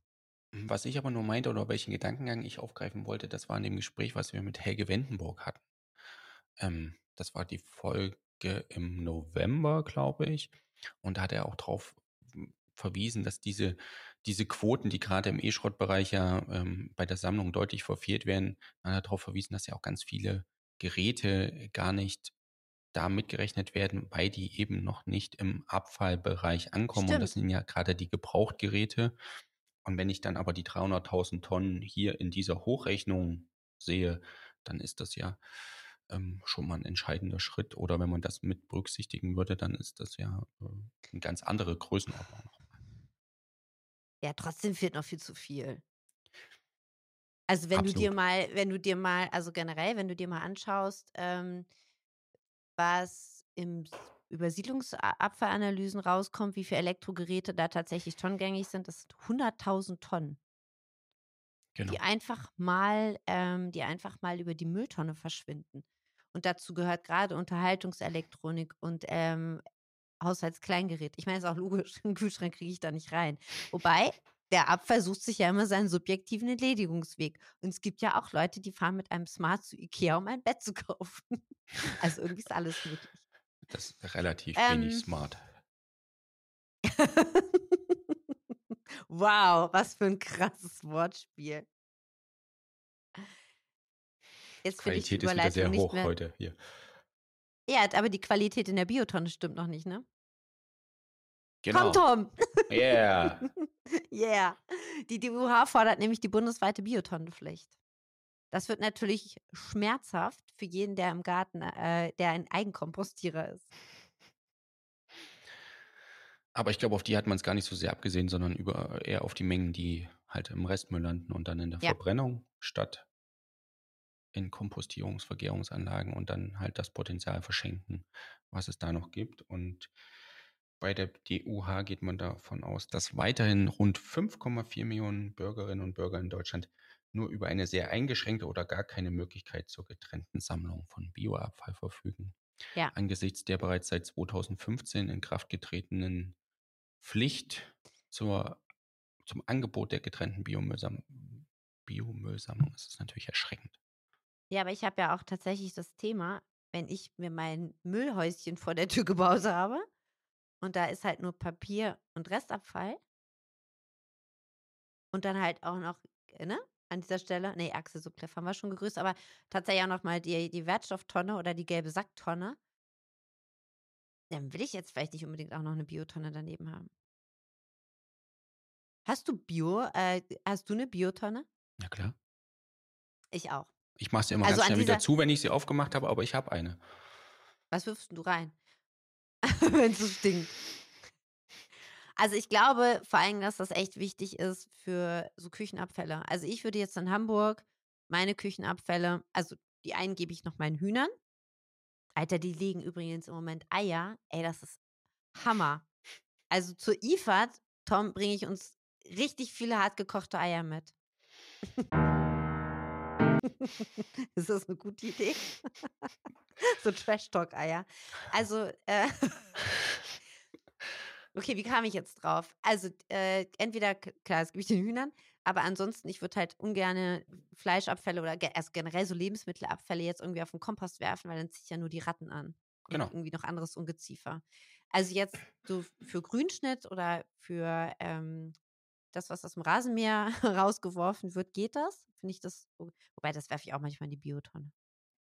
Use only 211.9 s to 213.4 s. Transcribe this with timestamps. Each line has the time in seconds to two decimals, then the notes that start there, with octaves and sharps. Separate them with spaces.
211.92 F1 D#2 D#3
213.19 C3 D#3 A3